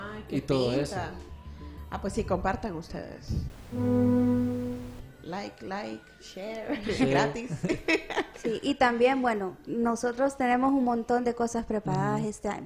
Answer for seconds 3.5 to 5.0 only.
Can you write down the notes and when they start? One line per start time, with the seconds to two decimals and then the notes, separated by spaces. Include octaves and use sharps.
3.73 G#2 B3